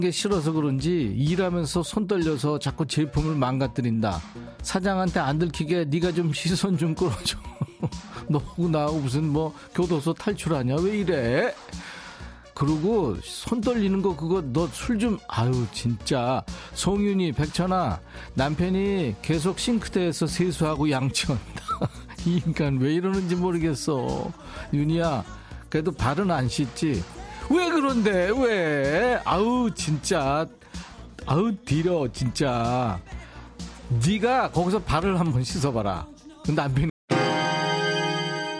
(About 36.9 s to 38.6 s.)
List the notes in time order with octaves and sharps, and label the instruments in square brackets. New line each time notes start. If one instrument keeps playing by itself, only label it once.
[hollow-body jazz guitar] D#3 F3 [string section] D#4 G#4 G6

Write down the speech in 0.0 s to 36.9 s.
게 싫어서 그런지 일하면서 손 떨려서 자꾸 제품을 망가뜨린다. 사장한테 안 들키게 네가 좀 시선 좀 끌어줘. 너하고 나 무슨 뭐 교도소 탈출하냐? 왜 이래? 그리고 손 떨리는 거 그거 너술좀 아유 진짜. 송윤이 백천아 남편이 계속 싱크대에서 세수하고 양치한다. 이 인간 왜 이러는지 모르겠어. 윤이야 그래도 발은 안 씻지? 왜 그런데 왜? 아우 진짜. 아우 디려 진짜. 네가 거기서 발을 한번 씻어봐라. 남편